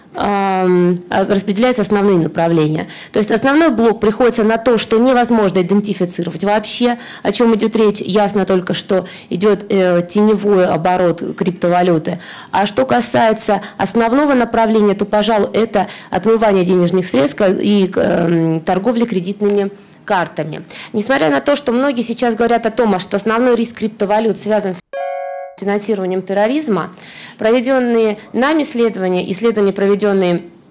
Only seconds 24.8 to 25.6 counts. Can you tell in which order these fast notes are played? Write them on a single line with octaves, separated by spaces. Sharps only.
C#5 F5 F#5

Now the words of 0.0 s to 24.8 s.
распределяются основные направления. То есть основной блок приходится на то, что невозможно идентифицировать вообще, о чем идет речь, ясно только, что идет э, теневой оборот криптовалюты. А что касается основного направления, то, пожалуй, это отмывание денежных средств и э, торговля кредитными картами. Несмотря на то, что многие сейчас говорят о том, что основной риск криптовалют связан с